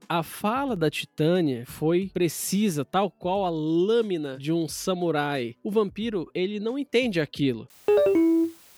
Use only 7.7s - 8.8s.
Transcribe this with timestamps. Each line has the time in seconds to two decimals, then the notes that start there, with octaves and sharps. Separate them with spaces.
7.88 G#4
7.97 D5
8.06 G4
8.15 E4